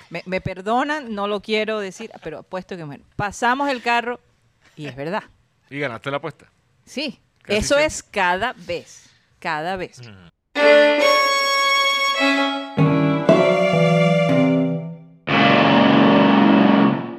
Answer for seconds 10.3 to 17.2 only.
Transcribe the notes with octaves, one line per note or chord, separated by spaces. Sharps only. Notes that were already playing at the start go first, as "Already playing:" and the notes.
A3 D4
C#5 C#6
C#4 E5
G2 D#3 C#4 D4 E4
F3 F#3 D5 E5 F5
E3
C3
C#2 A#2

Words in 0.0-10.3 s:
Me, me perdonan, no lo quiero decir, pero apuesto que es mujer. Pasamos el carro y es verdad. Y ganaste la apuesta. Sí, Casi eso siempre. es cada vez, cada vez.